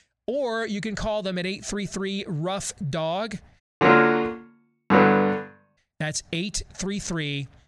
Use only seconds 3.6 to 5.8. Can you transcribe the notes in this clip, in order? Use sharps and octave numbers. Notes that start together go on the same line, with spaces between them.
D3 F#3 A#3 C#4 F4
G2 D3 F#3 B3